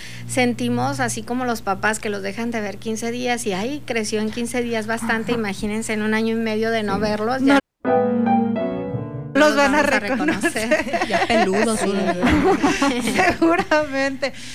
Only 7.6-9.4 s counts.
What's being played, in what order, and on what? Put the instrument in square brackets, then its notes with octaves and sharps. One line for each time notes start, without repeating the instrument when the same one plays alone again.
[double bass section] A2 G#3 A#3 [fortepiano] B3 E5 G5
[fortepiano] G5
[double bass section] F#3 B3 C#4 [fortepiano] E5
[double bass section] A#2 D3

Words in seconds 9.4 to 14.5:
los van a reconocer. Ya peludos. Sí. Seguramente.